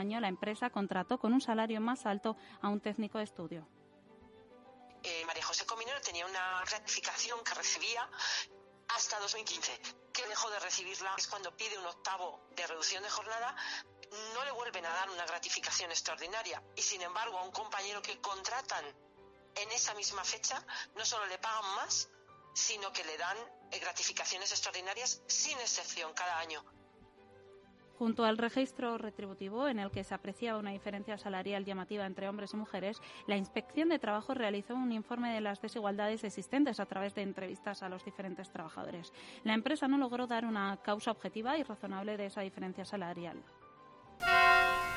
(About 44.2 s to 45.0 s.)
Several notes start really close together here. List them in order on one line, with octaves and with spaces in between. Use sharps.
F5 F#4 C5